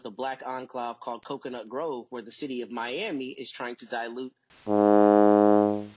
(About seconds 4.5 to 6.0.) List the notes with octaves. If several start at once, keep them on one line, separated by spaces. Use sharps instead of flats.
G#2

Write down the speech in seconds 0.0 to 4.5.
a black enclave called Coconut Grove, where the city of Miami is trying to dilute